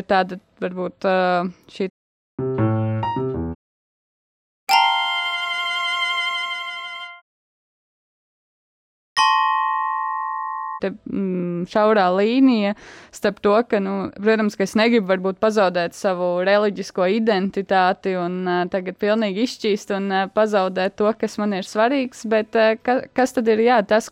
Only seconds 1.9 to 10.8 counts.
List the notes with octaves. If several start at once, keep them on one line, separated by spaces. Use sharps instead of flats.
C3
A2
A#5
C3
E2
F5 G5 A5 A#5 C6
A5 C6 C#6 A#6